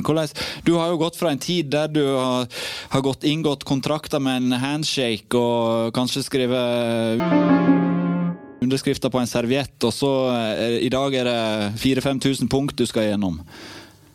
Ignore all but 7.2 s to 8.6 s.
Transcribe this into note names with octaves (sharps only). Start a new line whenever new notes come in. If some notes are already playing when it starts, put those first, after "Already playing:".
Already playing: F3 E4
D4
C#4
C#4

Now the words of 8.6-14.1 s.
underskrifter på en serviett, og så i dag er det 4000-5000 punkt du skal gjennom.